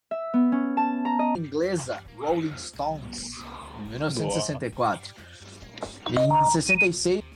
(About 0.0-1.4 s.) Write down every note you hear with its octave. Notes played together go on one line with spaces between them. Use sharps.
E5
B3
C#4
A5
A#5
D#5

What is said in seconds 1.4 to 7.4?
inglesa Rolling Stones. Em 1964. Boa. Em 66,